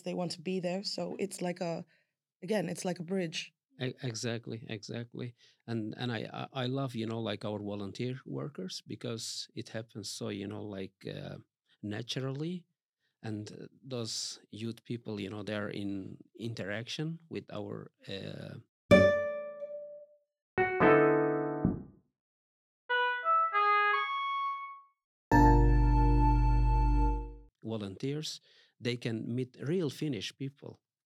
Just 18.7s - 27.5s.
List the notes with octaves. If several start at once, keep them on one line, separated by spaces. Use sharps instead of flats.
D5
F#4
D3 B3 D#4 E4 A4 G#5
B4
E5
G#4
C#6
G1 B2 D4 F4 A#4 A5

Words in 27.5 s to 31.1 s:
volunteers. They can meet real finnish people